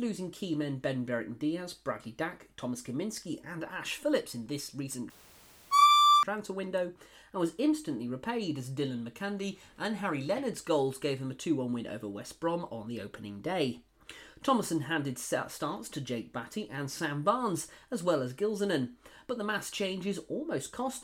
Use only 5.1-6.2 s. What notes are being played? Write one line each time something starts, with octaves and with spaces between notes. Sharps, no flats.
D6